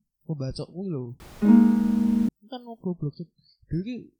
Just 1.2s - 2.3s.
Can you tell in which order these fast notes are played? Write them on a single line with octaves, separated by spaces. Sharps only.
G#3 D#4 A#3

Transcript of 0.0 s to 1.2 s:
pembacok kuwi lho.